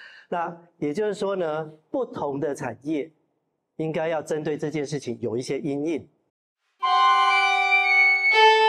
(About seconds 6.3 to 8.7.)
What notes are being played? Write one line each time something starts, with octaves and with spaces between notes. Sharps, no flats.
G4 F#5 C6
D7
C#7
A4